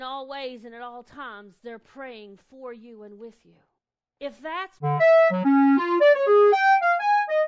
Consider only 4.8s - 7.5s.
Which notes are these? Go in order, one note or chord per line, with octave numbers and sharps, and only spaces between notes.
D3
E5
F#3
C#4
F4
D5
C#5
G#4
G5
F5
G#5
D#5